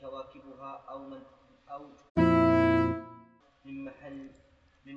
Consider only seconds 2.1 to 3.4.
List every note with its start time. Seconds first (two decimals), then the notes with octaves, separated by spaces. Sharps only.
2.17 F2 A#2 F3 E4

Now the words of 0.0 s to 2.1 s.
كواكبها أو من أو